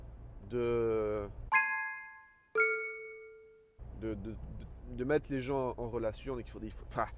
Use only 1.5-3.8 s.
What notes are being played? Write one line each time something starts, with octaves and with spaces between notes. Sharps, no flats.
A5 C6 G#6 C7 D#7
A4 F6 C#7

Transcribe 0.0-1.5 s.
de,